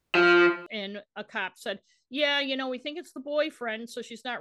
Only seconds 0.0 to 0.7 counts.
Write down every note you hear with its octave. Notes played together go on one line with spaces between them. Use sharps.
F3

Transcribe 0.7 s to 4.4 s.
and a cop said, Yeah, you know, we think it's the boyfriend, so she's not